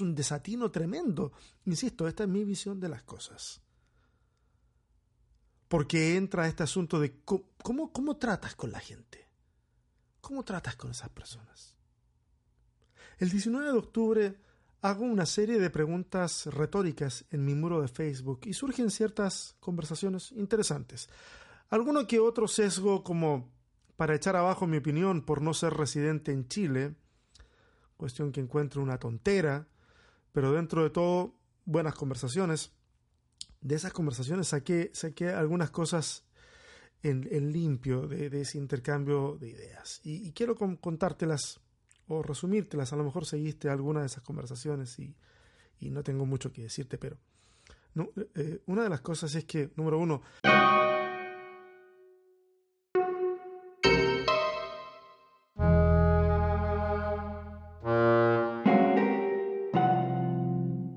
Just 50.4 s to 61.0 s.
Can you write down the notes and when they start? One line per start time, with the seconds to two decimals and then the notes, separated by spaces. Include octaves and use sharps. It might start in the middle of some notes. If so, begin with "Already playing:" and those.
50.44 F#4 D#5 F#5 G5
52.95 F#4
53.83 A#1 C3 A#4 E6 G6 C#7
54.28 D#5 E5 C6
55.59 E1 E3 G#3
57.83 A#2
58.66 G#3 C4 C#4 F#4 A#4 F5
58.97 G4 A#4
59.74 C2 F3 F#5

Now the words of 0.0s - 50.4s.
un desatino tremendo. Insisto, esta es mi visión de las cosas. Porque entra este asunto de cómo, cómo tratas con la gente. ¿Cómo tratas con esas personas? El 19 de octubre hago una serie de preguntas retóricas en mi muro de Facebook y surgen ciertas conversaciones interesantes. Alguno que otro sesgo como para echar abajo mi opinión por no ser residente en Chile, cuestión que encuentro una tontera, pero dentro de todo buenas conversaciones. De esas conversaciones saqué, saqué algunas cosas en, limpio de, ese intercambio de ideas y, y quiero contártelas o resumírtelas. A lo mejor seguiste alguna de esas conversaciones y, no tengo mucho que decirte, pero eh, una de las cosas es que, número uno,